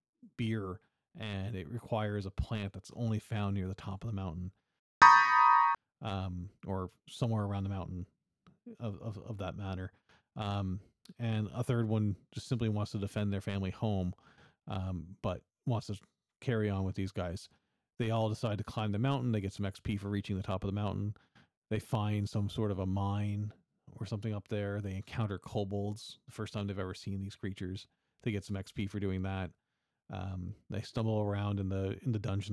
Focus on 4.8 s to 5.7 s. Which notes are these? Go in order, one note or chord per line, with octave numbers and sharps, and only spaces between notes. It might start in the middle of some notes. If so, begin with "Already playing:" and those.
A#5 B5 C#6 D#6 G6 A6